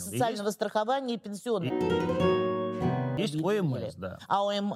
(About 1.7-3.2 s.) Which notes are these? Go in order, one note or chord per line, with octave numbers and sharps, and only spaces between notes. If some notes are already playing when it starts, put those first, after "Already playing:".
Already playing: F#3 B3 D#4
A4
A#4
B4
C5
A2 F#3 A#3 D#4 C#5
C3 D#3 G3 B3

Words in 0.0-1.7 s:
Социального есть... страхования и пенсионного.